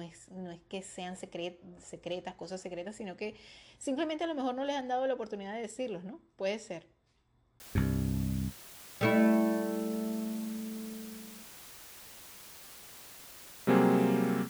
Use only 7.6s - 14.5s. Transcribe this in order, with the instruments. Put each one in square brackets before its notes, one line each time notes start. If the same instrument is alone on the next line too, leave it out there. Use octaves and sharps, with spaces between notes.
[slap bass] C2 G2
[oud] G3 A3 E4
[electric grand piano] C3 F#3 G3 A#3 C4 G#4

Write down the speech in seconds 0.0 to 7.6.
es, no es que sean secretas, cosas secretas, sino que simplemente a lo mejor no les han dado la oportunidad de decirlos, ¿no? Puede ser.